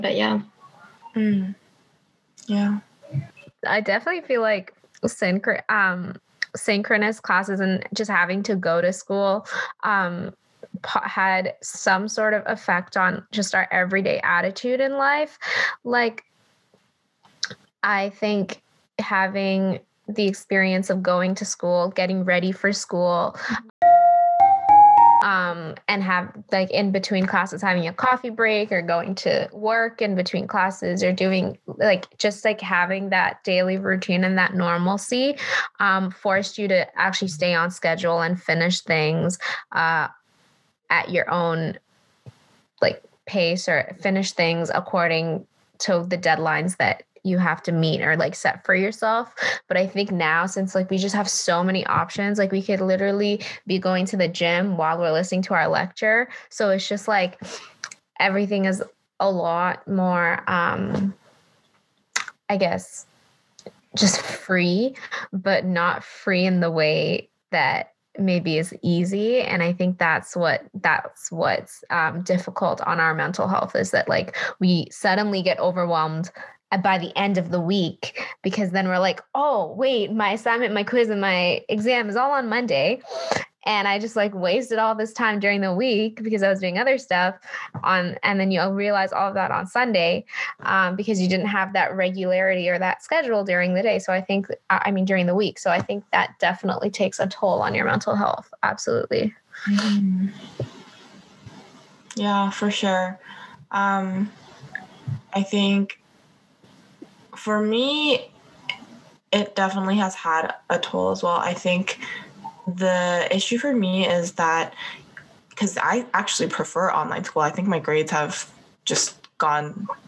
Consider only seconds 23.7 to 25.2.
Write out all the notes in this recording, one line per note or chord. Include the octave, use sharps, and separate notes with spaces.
F5
G5
G#5
A#5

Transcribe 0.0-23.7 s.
But yeah. Mm. Yeah. I definitely feel like synchro- um, synchronous classes and just having to go to school um, had some sort of effect on just our everyday attitude in life. Like, I think having the experience of going to school, getting ready for school, mm-hmm.